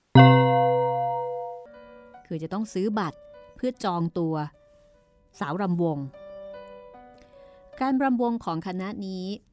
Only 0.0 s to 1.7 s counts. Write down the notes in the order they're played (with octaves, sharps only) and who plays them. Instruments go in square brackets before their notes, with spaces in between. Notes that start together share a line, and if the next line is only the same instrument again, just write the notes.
[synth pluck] C3 [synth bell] B4 F5 A#5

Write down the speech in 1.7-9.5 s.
คือจะต้องซื้อบัตรเพื่อจองตัวสาวรำวงการรำวงของคณะนี้